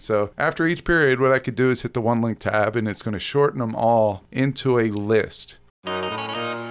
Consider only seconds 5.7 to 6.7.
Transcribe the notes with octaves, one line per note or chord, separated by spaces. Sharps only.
F#2 D#4
D#4
A2
C#4
C#4
A#2 D#4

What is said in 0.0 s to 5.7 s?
So after each period, what I could do is hit the one link tab and it's going to shorten them all into a list.